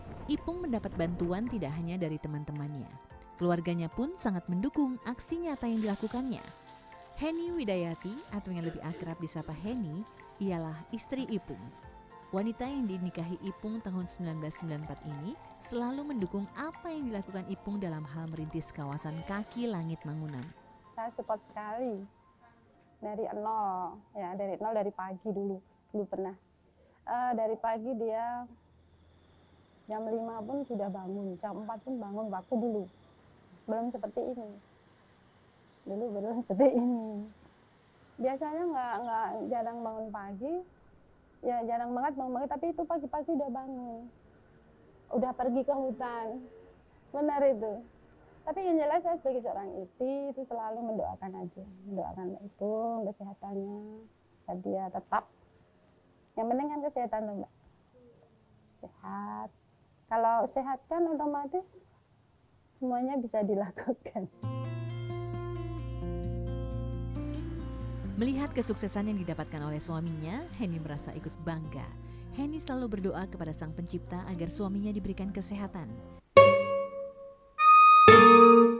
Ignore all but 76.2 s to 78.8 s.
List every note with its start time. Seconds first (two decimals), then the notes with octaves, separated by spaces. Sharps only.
76.37 C#5
77.60 D#6
78.08 A#3 A4